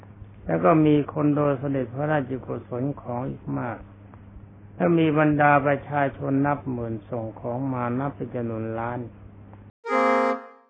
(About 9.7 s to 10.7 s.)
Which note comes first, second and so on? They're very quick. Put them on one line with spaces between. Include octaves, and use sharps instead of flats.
A#4 G#4 C4 A#3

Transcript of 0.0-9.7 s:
แล้วก็มีคนโดยเสด็จพระราชกุศลของอีกมากถ้ามีบรรดาประชาชนนับหมื่นส่งของมานับเป็นจำนวนล้าน